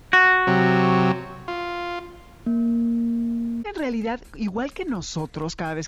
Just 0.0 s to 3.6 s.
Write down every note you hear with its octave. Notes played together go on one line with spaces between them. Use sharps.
F#4
C3 F#3
F4
A#3